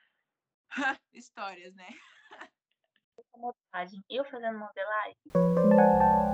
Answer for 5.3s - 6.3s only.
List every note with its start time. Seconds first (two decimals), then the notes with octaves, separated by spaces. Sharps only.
5.35 F3 B4 C#5
5.57 C5 D5
5.64 G#3
5.71 A5
5.78 F#5 G#5
5.93 C2
6.00 G5 A5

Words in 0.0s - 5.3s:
Histórias, né? Eu fazendo modelagem,